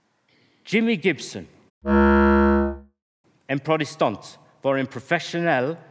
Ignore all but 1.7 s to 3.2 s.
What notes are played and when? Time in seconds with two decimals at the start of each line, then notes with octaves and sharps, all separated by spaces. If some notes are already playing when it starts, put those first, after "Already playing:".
1.85 C#2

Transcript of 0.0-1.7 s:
Jimmy Gibson,